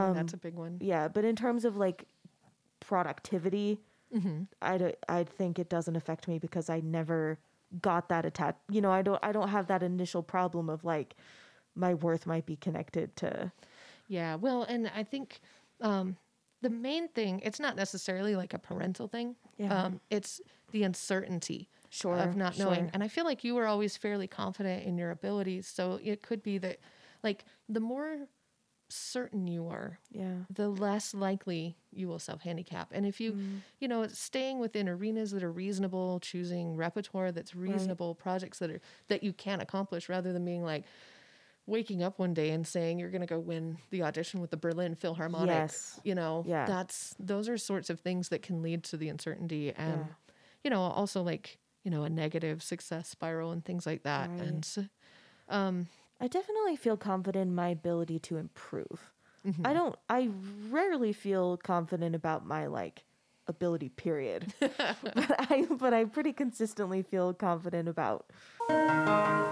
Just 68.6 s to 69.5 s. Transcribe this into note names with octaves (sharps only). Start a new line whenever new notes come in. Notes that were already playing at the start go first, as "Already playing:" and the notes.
Already playing: A#4
D#4
D#3
G#3
D#3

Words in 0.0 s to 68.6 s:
Um, That's a big one. Yeah, but in terms of like productivity, I I think it doesn't affect me because I never got that attached. You know, I don't I don't have that initial problem of like my worth might be connected to Yeah. Well, and I think um, the main thing, it's not necessarily like a parental thing. Yeah. Um, it's the uncertainty Sure, of not knowing. sure. And I feel like you were always fairly confident in your abilities. So it could be that, like, the more certain you are, yeah. the less likely you will self handicap. And if you, mm-hmm. you know, staying within arenas that are reasonable, choosing repertoire that's reasonable, projects that are that you can accomplish, rather than being like waking up one day and saying you're going to go win the audition with the Berlin Philharmonic. Yes. You know, Yeah. that's those are sorts of things that can lead to the uncertainty and, Yeah. you know, also like you know a negative success spiral and things like that. Right. And so, I definitely feel confident in my ability to improve. Mm-hmm. I don't I rarely feel confident about my like ability period. but I but I pretty consistently feel confident about